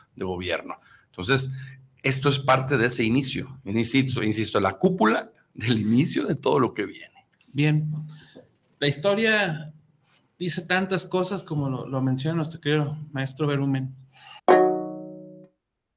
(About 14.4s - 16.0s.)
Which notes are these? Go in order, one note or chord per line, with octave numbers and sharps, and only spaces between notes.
D#3 F#3 F#4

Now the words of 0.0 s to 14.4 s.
de gobierno. Entonces, esto es parte de ese inicio, insisto, insisto, la cúpula del inicio de todo lo que viene. Bien, la historia dice tantas cosas como lo, menciona nuestro querido maestro Berumen,